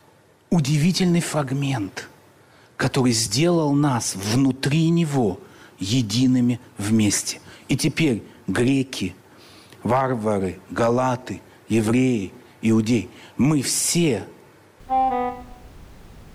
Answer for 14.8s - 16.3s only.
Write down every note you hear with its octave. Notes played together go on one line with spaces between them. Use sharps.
C4
B3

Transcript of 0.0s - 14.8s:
удивительный фрагмент– который сделал нас внутри Него едиными вместе. И теперь греки, варвары, галаты, евреи, иудеи, мы все,